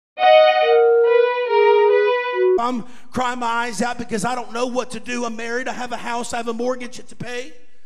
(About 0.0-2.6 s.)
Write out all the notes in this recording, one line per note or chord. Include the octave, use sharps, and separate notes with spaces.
D#5 F#5
A#4
B4
G#4 A#4
B4
F#4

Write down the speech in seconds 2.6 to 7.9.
I'm crying my eyes out because I don't know what to do. I'm married, I have a house, I have a mortgage to pay.